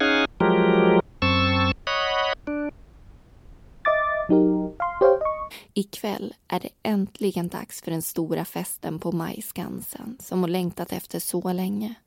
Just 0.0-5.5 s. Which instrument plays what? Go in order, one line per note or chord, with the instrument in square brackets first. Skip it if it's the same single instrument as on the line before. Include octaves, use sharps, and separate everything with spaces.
[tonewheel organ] C#4 D#4 G#4 F5 F#5 G#5
F3 F#3 G#3 G4 A#4
F#2 C4 A5 C#6 E6
C#5 D#5 F#5 B5
D4
[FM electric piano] D#5 E5 D6 A6
F#3 D#4 G4 A#4
F5 C6
G4 C5 C#5 F5 G5
D#5 C#6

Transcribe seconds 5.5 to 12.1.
Ikväll är det äntligen dags för den stora festen på Majskansen som hon längtat efter så länge.